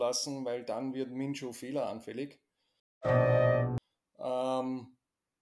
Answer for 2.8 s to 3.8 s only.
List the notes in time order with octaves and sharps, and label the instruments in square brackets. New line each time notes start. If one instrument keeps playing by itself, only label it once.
[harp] A#1 B2 [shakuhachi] C5 [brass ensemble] D5 D#5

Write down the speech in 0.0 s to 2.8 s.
lassen, weil dann wird Minshew fehleranfällig.